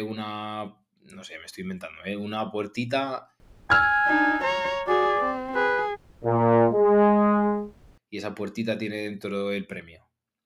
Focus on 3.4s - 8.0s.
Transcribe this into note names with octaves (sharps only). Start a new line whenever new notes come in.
G#5 E6 F6 G#6
D4 D#4
C#5 A#5
F#4 G#4 D5
C4
G#4 B4
A#2
G#3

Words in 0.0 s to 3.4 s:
una, no sé, me estoy inventando, ¿eh? una puertita